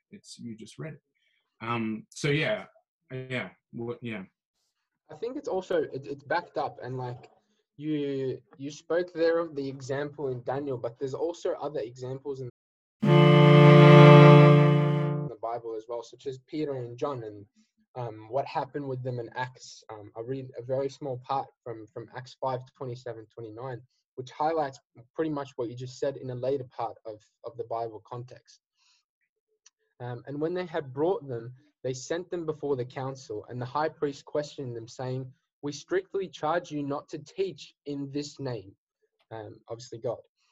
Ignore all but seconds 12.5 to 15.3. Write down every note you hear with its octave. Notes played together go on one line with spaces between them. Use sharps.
D3 F3